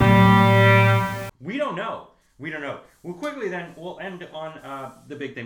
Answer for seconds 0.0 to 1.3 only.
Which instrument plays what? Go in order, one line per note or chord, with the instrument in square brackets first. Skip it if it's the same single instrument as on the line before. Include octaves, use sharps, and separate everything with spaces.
[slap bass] A2 A3 B3 [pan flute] F#3 [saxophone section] G3